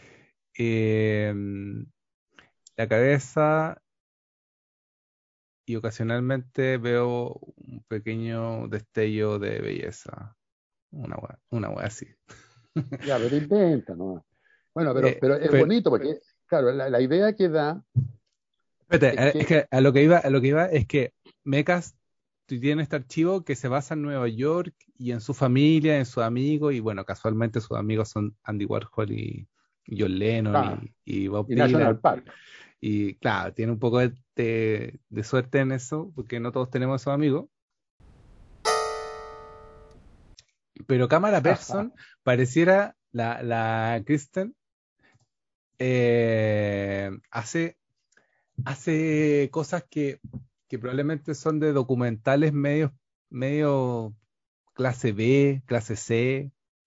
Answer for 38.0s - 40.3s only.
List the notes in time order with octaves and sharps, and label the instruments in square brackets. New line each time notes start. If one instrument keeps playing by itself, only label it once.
[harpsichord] A4 B4 D5 D#5 F5 F#5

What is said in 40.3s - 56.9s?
Pero Cámara Person pareciera la, la Kristen eh, hace, hace cosas que, que probablemente son de documentales medio, medio clase B, clase C,